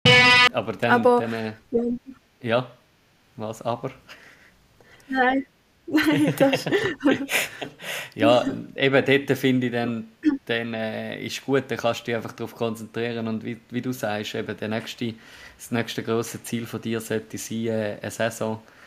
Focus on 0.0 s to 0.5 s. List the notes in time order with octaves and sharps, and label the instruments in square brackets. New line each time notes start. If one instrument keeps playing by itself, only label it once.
[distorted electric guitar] B3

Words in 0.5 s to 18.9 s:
aber dann... Aber, dann, äh, ja. ja, was aber? Nein, ja, eben dort finde ich dann, dann äh, ist gut, dann kannst du dich einfach darauf konzentrieren und wie, wie du sagst, eben der nächste, das nächste große Ziel von dir sollte sein, äh, eine Saison